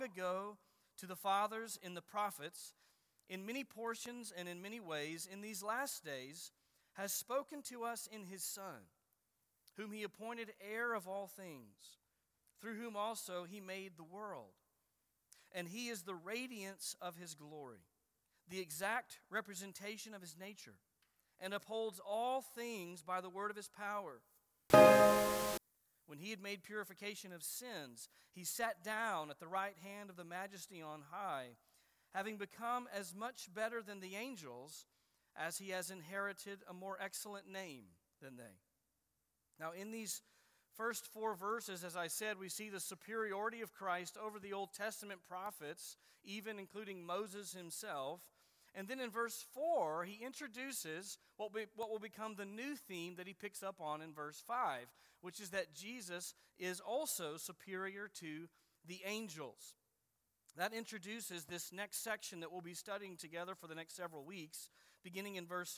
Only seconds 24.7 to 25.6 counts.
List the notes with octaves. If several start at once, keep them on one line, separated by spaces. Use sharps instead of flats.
G#3 F4 C5 D#5